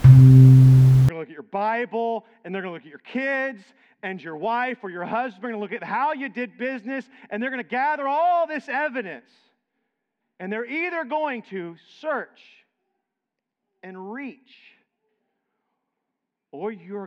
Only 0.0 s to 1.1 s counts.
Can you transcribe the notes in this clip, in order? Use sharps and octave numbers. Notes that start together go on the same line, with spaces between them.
C3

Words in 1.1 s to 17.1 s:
going to look at your Bible, and they're going to look at your kids and your wife or your husband, and look at how you did business, and they're going to gather all this evidence. And they're either going to search and reach, or you're